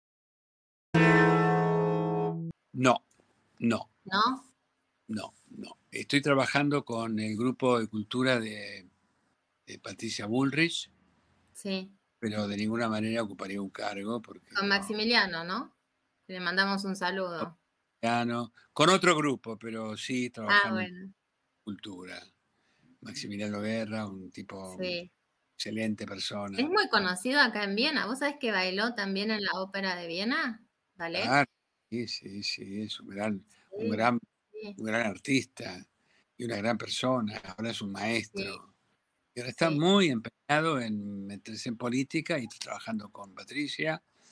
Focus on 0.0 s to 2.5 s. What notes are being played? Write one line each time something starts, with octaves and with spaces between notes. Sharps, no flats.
G#2 E3 A3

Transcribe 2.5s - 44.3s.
No, no. ¿No? No, no. Estoy trabajando con el grupo de cultura de, Patricia Bullrich. Sí. Pero de ninguna manera ocuparía un cargo. Porque con Maximiliano, ¿no? Le mandamos un saludo. Con otro grupo, pero sí ah, trabajando en cultura. Maximiliano Guerra, un tipo excelente persona. Es muy conocido acá en Viena. ¿Vos sabés que bailó también en la ópera de Viena? ¿Vale? sí, sí, sí, es un gran, un gran, un gran artista y una gran persona. Ahora es un maestro. Y ahora está muy empeñado en meterse en política y está trabajando con Patricia,